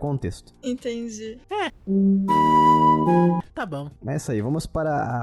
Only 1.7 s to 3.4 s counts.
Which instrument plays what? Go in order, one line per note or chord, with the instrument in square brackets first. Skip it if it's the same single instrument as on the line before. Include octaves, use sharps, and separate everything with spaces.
[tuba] G3
[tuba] D#2 [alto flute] B5
[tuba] F3 [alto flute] G#5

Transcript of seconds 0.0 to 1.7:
contexto. Entendi. É,